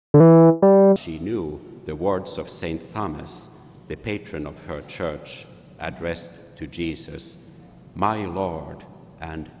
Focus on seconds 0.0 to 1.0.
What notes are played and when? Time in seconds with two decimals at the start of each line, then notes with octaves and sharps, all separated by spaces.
0.14 D3
0.20 E3
0.62 G3